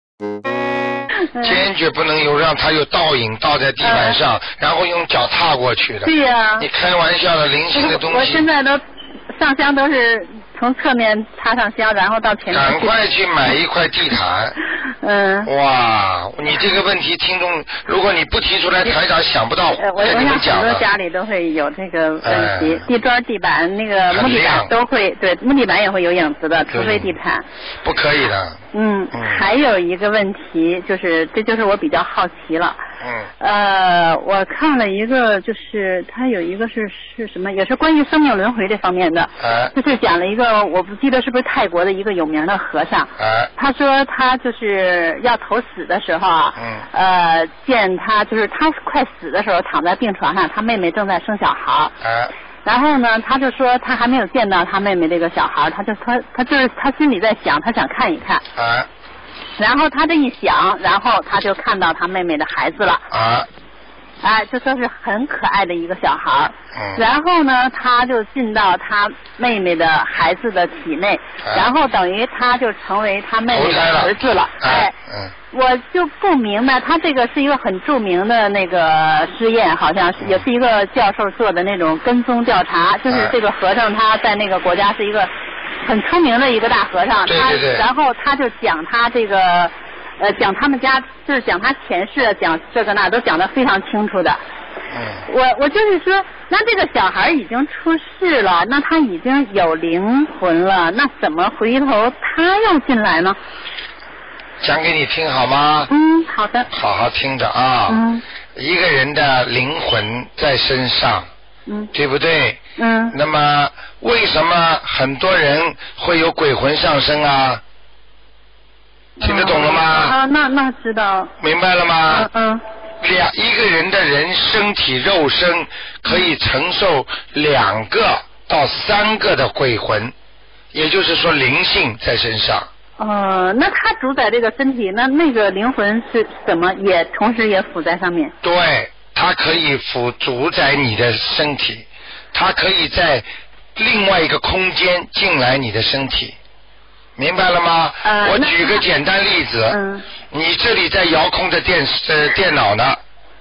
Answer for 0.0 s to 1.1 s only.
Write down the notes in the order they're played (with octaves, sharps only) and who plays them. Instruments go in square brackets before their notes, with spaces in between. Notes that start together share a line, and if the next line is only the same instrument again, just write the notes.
[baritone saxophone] G#2
[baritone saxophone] B2 [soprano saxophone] C#4